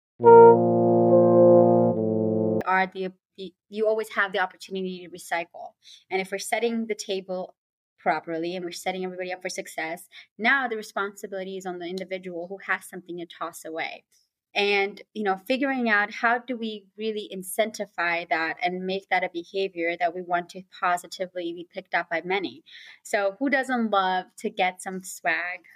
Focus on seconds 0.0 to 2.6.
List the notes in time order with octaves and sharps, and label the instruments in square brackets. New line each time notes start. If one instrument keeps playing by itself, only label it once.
[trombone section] A#2 F3 A#4
C5
A2 F3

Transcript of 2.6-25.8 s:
are the you always have the opportunity to recycle. And if we're setting the table properly and we're setting everybody up for success. Now the responsibility is on the individual who has something to toss away. And, you know, figuring out how do we really incentivize that and make that a behavior that we want to positively be picked up by many. So who doesn't love to get some swag?